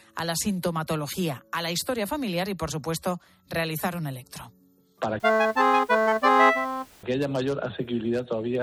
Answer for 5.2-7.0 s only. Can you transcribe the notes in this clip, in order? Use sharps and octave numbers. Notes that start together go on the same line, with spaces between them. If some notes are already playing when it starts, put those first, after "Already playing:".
A3 F5
G#5
C4 G#4 A5
G#5
A3 B4
A4
C4 G#4 D5
E5
C4